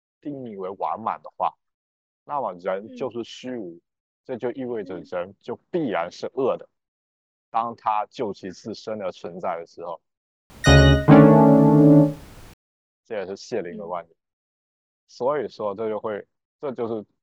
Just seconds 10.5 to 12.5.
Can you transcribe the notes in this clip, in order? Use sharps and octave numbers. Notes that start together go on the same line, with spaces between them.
D2 C#3 D#5 F#6 A#6
D3 D#3 A3 C#4 D4